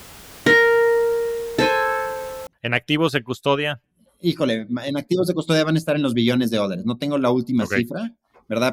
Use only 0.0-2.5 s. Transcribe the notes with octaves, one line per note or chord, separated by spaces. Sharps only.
A#4
A4 C5 G#5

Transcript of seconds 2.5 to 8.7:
¿En activos de custodia? Híjole, en activos de custodia van a estar en los billones de dólares. No tengo la última cifra, ¿verdad?